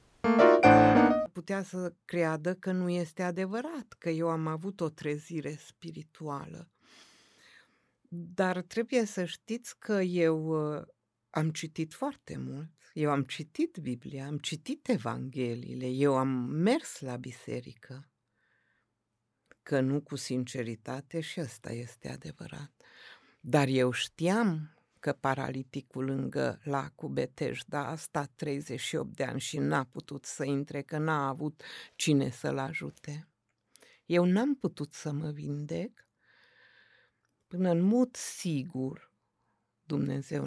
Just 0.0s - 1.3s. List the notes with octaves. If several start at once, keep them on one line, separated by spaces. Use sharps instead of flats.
A3 A#3
D#4 F4 F#4 A#4 D5 E5
A1 A2 D4 C5 F#5 D7
A#3 B3 D4 D#4 F#5
D#5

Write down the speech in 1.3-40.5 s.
putea să creadă că nu este adevărat, că eu am avut o trezire spirituală. Dar trebuie să știți că eu uh, am citit foarte mult, eu am citit Biblia, am citit Evangheliile, eu am mers la biserică, că nu cu sinceritate și ăsta este adevărat. Dar eu știam că paraliticul lângă lacul Betejda a stat 38 de ani și n-a putut să intre, că n-a avut cine să-l ajute. Eu n-am putut să mă vindec până în mod sigur Dumnezeu